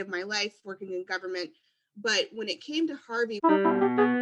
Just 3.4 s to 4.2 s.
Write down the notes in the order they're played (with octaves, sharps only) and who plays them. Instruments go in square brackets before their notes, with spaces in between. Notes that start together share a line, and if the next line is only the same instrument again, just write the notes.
[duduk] E4
[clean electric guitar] G3 [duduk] D#4
[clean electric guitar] B2 [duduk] E4
[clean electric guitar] B2 [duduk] G4
[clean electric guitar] B3 [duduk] G#4